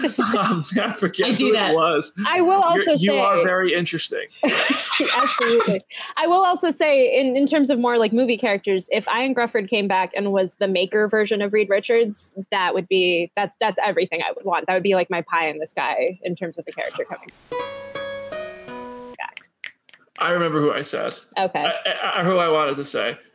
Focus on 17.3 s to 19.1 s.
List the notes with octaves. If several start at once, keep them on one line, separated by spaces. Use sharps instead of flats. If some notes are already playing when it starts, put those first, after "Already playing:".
B4
G#2 C#5
G#2 C#5
F#3 D#5
B3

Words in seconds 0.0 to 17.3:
um, I forget I do who that. it was. I will also You're- say you are very interesting. Absolutely. I will also say, in, in terms of more like movie characters, if Ioan Gruffudd came back and was the maker version of Reed Richards, that would be that's that's everything I would want. That would be like my pie in the sky in terms of the character coming